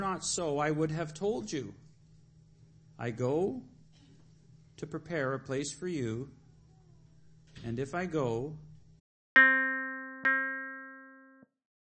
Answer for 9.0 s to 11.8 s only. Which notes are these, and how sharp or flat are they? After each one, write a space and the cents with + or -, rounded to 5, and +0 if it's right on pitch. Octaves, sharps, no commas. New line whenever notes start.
C4 +10
C4 +30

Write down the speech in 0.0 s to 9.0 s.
not so, I would have told you. I go to prepare a place for you, and if I go